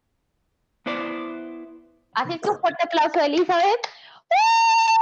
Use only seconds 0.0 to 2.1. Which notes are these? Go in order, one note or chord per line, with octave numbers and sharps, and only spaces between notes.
B3 E4 C5 D5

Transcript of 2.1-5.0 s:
Así que un fuerte aplauso, Elizabeth.